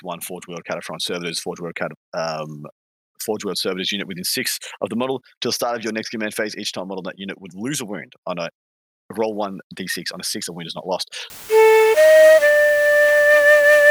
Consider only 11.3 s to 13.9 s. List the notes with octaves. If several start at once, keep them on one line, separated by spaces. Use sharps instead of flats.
A4
D#5
D5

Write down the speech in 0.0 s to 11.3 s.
one Forge World Cataphron Servitors, Forge World Cat, um, Forge World Servitors unit within six of the model to the start of your next command phase. Each time model that unit would lose a wound on a roll one d6 on a six, a wound is not lost.